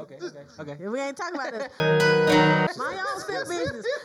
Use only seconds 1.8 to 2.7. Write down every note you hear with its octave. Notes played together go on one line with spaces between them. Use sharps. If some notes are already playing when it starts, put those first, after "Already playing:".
Already playing: D#3 F#3 D#4 G#5
B4
D#3 F#3 D#4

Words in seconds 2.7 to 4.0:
Mind your own self business.